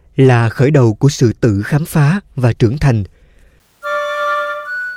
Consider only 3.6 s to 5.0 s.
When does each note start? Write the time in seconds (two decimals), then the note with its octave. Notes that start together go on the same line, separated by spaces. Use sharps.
3.84 D5 C#6 D6 F6
4.65 F#6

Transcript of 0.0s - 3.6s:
là khởi đầu của sự tự khám phá và trưởng thành.